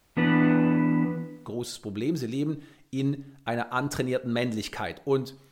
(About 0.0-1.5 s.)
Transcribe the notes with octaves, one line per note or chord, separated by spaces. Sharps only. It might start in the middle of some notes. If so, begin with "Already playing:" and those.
E3 B3 D4 B4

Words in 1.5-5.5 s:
großes Problem, sie leben in einer antrainierten Männlichkeit. Und